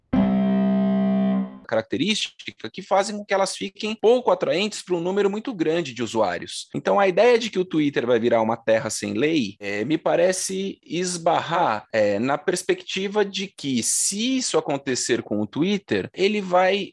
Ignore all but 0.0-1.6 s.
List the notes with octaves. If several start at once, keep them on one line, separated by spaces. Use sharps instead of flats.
G3 C4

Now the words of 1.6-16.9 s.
característica que fazem com que elas fiquem pouco atraentes para um número muito grande de usuários. Então a ideia de que o Twitter vai virar uma terra sem lei, é, me parece esbarrar é, na perspectiva de que, se isso acontecer com o Twitter, ele vai